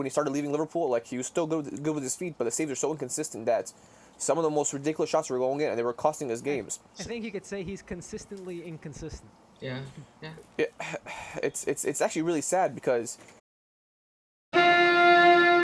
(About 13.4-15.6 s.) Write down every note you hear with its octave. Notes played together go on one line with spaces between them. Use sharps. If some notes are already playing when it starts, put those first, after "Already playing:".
F4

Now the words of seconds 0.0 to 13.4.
when he started leaving Liverpool. Like he was still good with, good with his feet, but the saves are so inconsistent that some of the most ridiculous shots were going in and they were costing us games. I think you could say he's consistently inconsistent. yeah, yeah. It, it's it's it's actually really sad because